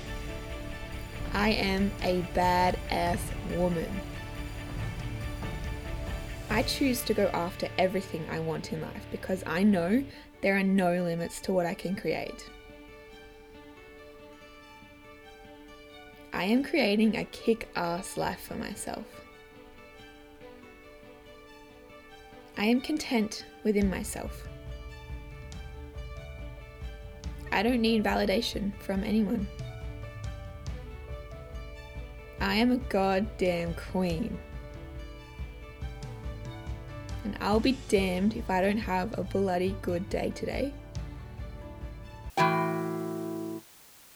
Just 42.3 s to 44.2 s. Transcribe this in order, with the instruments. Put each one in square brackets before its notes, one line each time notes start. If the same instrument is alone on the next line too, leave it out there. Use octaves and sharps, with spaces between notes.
[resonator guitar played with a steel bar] A2 E3 F#4 G5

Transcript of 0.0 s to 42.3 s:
I am a badass woman. I choose to go after everything I want in life because I know there are no limits to what I can create. I am creating a kick ass life for myself. I am content within myself. I don't need validation from anyone. I am a goddamn queen and I'll be damned if I don't have a bloody good day today.